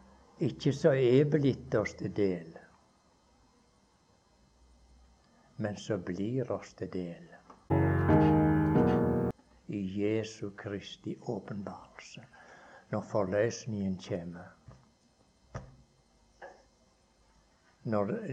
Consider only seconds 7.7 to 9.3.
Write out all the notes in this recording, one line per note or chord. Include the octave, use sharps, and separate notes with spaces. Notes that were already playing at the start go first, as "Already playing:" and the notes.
Already playing: F#1 F#2 C#3 E3
D#2 D#3 G#3
E2 B2 F#3 A#3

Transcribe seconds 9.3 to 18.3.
i Jesu Kristi åpenbarelse når forløsningen kommer. Når,